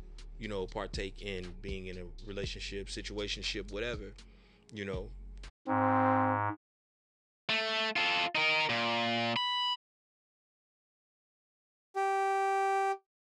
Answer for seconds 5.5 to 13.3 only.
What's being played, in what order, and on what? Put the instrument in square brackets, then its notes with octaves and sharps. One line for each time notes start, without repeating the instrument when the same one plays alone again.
[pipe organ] G#2 [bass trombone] C4
[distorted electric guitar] A3
F4 A4
D#4 A#4
A#2
B5
[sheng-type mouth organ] G4